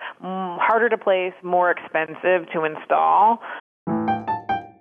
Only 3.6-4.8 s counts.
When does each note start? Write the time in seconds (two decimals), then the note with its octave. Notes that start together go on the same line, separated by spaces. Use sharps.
3.87 A2 E3
4.08 G5
4.28 A5
4.49 G5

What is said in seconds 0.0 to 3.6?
mm, harder to place, more expensive to install.